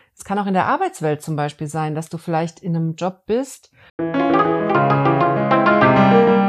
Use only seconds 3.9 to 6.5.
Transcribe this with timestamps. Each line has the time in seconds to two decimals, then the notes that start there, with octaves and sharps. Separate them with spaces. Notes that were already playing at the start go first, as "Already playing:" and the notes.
3.99 E3
4.14 C#4
4.20 F4
4.30 E3 G4
4.39 G#4
4.45 E3
4.60 G#3
4.70 G4
4.75 C#3 F4
4.90 C#3 G#4
5.05 E3 G4
5.21 C#3 F4
5.36 G#3
5.51 C4 E4
5.66 G#3 F4
5.81 C3 G4
5.96 G3
6.11 A#3
6.27 G3